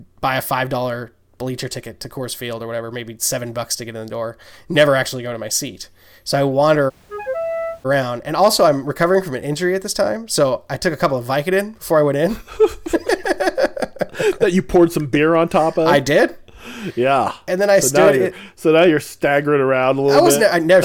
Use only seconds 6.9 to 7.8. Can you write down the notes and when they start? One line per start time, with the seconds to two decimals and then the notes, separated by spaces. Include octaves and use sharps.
7.11 G#4
7.19 G#5
7.27 C5
7.35 E5